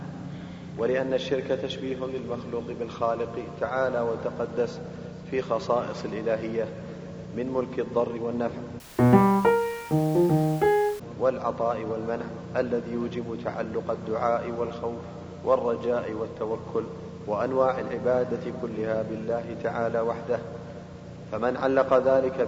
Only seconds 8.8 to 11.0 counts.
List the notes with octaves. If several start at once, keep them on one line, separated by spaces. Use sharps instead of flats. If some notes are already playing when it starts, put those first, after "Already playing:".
B2
G3
A#4
D#3
F3
D#3
G#4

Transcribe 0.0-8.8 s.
ولأن الشرك تشبيه للمخلوق بالخالق تعالى وتقدس في خصائص الإلهية من ملك الضر والنفع